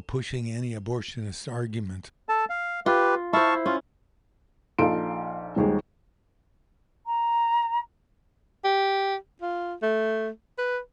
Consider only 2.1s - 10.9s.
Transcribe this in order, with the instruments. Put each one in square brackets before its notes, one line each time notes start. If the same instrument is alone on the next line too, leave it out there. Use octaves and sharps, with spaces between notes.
[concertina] A4 A5
F5
[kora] F4 [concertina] G4 B4
[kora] E4 C5 [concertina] F5 A5 C#6
[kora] C#4 [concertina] F4
[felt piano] A#1 D#4 A4 F5 C6 D7
D#1 D#2 G#3
[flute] A#5
[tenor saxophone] G4
F4
A3
B4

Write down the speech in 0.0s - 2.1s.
pushing anti abortionist arguments